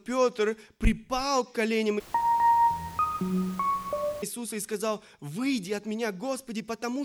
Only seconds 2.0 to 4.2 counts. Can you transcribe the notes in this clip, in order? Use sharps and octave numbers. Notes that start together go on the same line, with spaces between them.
A#5
A#5
E2
D#6
F#3
C#6
D5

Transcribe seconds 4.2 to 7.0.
Иисуса и сказал, «Выйди от меня, Господи, потому